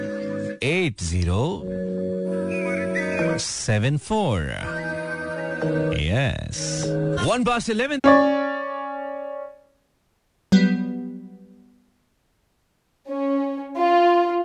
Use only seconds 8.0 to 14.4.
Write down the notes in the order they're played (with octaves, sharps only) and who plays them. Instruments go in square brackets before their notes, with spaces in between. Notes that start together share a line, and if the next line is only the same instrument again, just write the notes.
[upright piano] C#4 C#5 D5
[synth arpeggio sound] F#3 G3 B3
[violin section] C#4
F4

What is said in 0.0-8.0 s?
eight zero seven four. Yes. One past eleven.